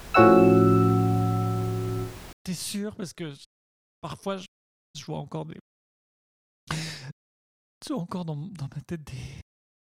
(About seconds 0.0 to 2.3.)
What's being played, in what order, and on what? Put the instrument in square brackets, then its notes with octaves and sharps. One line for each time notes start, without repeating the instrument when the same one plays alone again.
[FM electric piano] A2 F3 C#4 F#4 F#5 E6